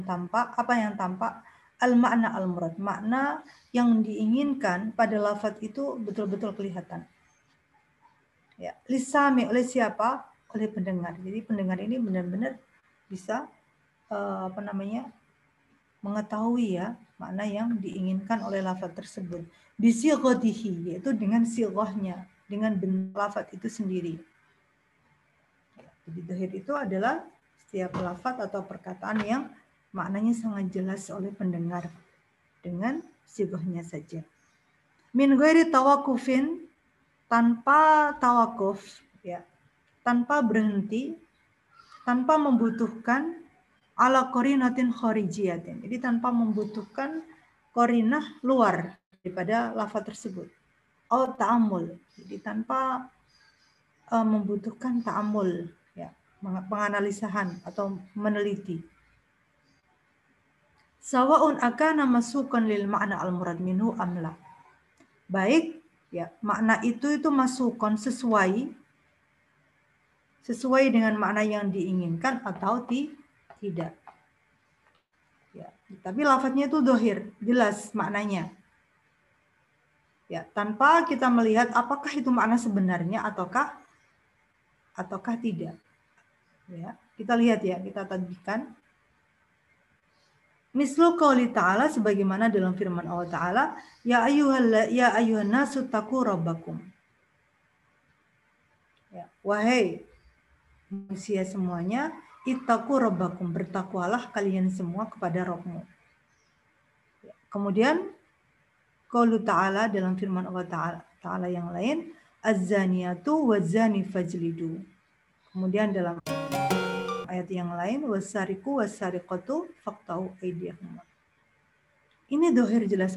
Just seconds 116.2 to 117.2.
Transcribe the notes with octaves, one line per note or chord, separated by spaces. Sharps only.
D#3 C#4
C#3 F5 G5
F#3 A#4 B4
D6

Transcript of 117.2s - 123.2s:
ayat yang lain wasariku wasariqatu faqtau aydiyahuma. Ini dohir jelas